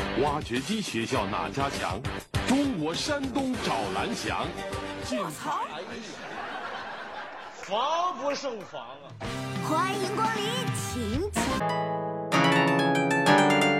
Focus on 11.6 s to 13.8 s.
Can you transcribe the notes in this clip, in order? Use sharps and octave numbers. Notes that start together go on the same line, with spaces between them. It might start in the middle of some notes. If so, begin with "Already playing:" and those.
Already playing: A2 E3 G#3
B5
F2 C#3 E3 A#5
B5
A5 A#5
A5
G#5
G5
A5
F#2 D3 G3 G#5
G5
F5
F5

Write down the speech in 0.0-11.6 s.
挖掘机学校哪家强？中国山东找蓝翔。我操！防不胜防啊！欢迎光临，请讲